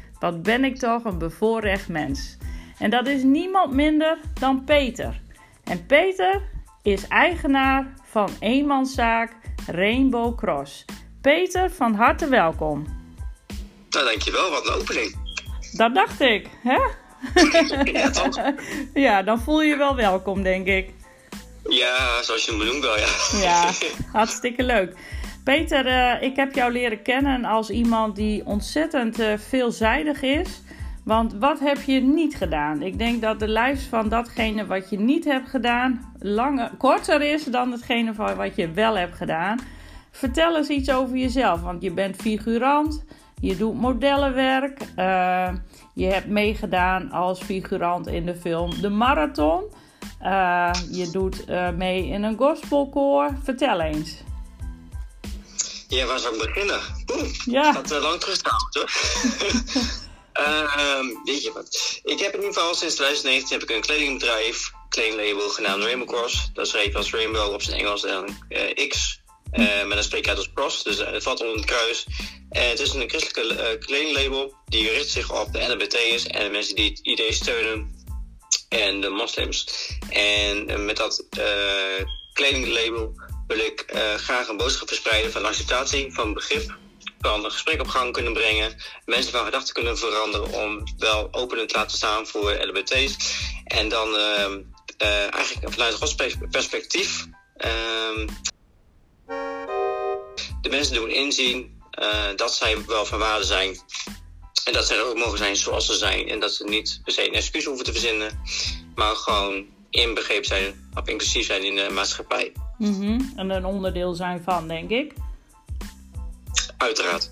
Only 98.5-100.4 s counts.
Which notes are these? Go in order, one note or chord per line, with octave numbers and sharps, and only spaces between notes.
C#4 A#4 G5
G4 A#4 C5 D#5 F#5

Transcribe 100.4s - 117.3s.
de mensen doen inzien eh, dat zij wel van waarde zijn. En dat zij er ook mogen zijn zoals ze zijn. En dat ze niet per se een excuus hoeven te verzinnen, maar gewoon inbegrepen zijn of inclusief zijn in de maatschappij. Mhm. En een onderdeel zijn van, denk ik. Uiteraard.